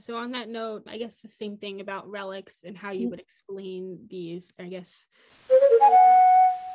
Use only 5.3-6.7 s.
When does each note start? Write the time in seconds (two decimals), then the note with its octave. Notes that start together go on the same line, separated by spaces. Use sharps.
5.50 C5
5.61 C#5
5.71 A#4
5.81 G#5
5.91 F#5